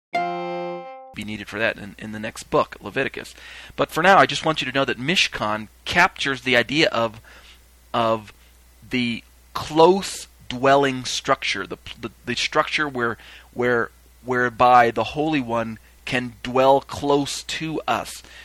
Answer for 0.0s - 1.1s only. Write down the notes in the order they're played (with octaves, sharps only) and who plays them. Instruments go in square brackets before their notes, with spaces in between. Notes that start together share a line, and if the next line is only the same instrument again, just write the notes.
[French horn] F3 [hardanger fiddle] C4 [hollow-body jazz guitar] F5